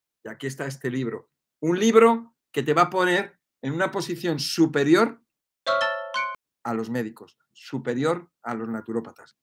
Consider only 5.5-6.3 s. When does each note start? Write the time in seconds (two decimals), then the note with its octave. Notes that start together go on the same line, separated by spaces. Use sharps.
5.67 C5 C#5 E5 C#6 E6 F6
5.81 A5 E6 A6 G7
6.14 C6 F#6 C#7 D7